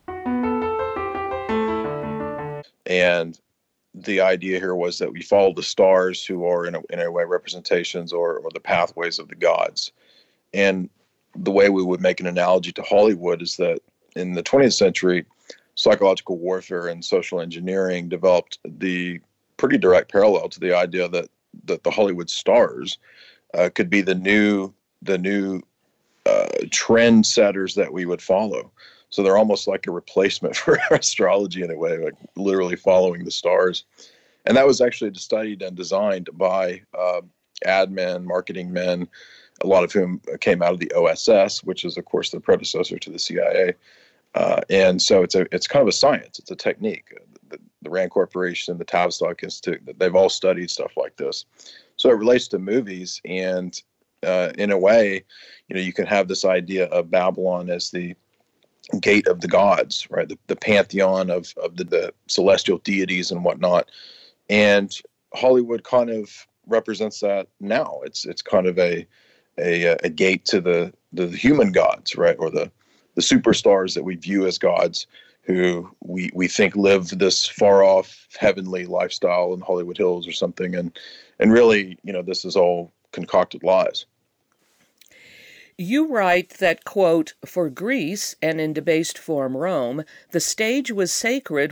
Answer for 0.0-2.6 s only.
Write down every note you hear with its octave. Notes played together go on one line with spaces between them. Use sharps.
F#4
B3
A4
A4
C5
G4
G4
C5
A3
E4
D3
A3
D4
D3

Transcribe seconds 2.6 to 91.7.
and the idea here was that we follow the stars, who are in a, in a way representations or, or the pathways of the gods. And the way we would make an analogy to Hollywood is that in the 20th century, psychological warfare and social engineering developed the pretty direct parallel to the idea that that the Hollywood stars uh, could be the new the new uh, trend setters that we would follow. So they're almost like a replacement for astrology in a way, like literally following the stars. And that was actually studied and designed by uh, ad men, marketing men, a lot of whom came out of the OSS, which is, of course, the predecessor to the CIA. Uh, and so it's a it's kind of a science. It's a technique. The, the Rand Corporation, the Tavistock Institute, they've all studied stuff like this. So it relates to movies, and uh, in a way, you know, you can have this idea of Babylon as the gate of the gods, right? The, the pantheon of of the, the celestial deities and whatnot. And Hollywood kind of represents that now. It's it's kind of a a, a gate to the the human gods, right, or the the superstars that we view as gods who we we think live this far off heavenly lifestyle in Hollywood Hills or something and and really you know this is all concocted lies you write that, quote, for Greece and in debased form Rome, the stage was sacred